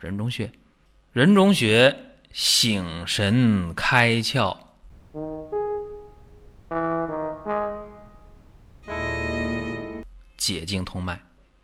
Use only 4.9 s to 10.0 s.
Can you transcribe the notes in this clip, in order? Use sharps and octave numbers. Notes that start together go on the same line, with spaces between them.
D#3
G#4
E3
D#3
G#3
D#2 A#2 G#3 E4 A4 D#5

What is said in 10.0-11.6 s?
解经通脉，